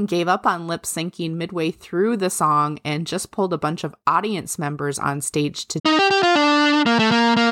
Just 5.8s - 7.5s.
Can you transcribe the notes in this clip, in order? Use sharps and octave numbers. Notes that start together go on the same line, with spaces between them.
D#4
G4
G4
F4
D4
A#3
A3
A#3
A#3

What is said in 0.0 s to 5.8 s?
gave up on lip syncing midway through the song and just pulled a bunch of audience members on stage to